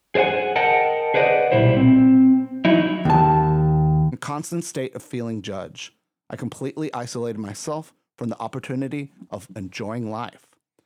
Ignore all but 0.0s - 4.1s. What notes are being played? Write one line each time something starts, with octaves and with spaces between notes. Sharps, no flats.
G#4 C5 D5 F#5 G#5
A#4 D#5 F#5 G5 A5
G#4 B4 C5 D5 D#5 F#5
B1 A#2 G3 E4 C5
C4
F#3 D#4 E4
D#2 A5